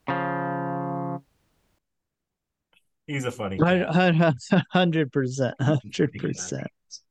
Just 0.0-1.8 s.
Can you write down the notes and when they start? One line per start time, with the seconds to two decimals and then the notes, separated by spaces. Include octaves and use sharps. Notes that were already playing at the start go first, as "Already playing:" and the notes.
0.08 C#3 F3